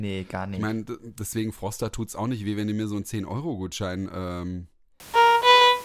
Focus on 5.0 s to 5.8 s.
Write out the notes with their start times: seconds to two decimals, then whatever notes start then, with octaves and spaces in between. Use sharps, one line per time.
5.15 A#4
5.44 B4